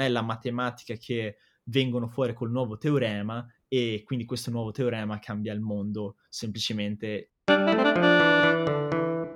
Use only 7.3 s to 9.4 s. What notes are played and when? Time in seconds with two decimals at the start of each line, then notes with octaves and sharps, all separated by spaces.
7.48 G3 D4
7.67 E4
7.72 A3
7.78 C4
7.84 D4
7.96 F3
8.02 D4
8.20 E3
8.43 E3
8.67 D3
8.92 E3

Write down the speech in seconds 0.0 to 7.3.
è la matematica che vengono fuori col nuovo teorema e quindi questo nuovo teorema cambia il mondo semplicemente